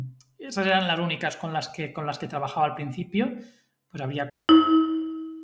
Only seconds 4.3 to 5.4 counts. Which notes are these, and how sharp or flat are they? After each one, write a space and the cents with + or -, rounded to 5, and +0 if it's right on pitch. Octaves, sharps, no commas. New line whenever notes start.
E4 -45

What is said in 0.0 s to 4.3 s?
esas eran las únicas con las que, con las que trabajaba al principio. Pues había